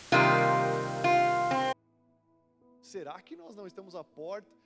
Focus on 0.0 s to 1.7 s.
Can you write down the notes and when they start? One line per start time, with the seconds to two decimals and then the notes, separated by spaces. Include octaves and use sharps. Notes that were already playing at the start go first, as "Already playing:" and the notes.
0.12 C3 D#3 G3 A#3 F4
1.04 F4
1.51 C4